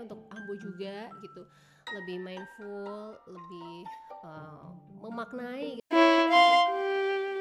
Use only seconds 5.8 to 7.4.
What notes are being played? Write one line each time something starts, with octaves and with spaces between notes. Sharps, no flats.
E4 C#5
F5 C6
G4